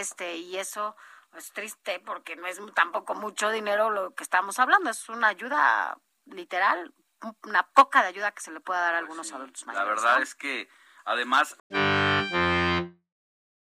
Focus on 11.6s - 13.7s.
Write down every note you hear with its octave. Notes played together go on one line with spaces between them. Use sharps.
G2 D3 G3 G5
F2 F3 C4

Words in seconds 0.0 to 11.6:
este y eso es triste porque no es tampoco mucho dinero lo que estamos hablando, es una ayuda literal una poca de ayuda que se le pueda dar a pues algunos adultos mayores. La verdad es que además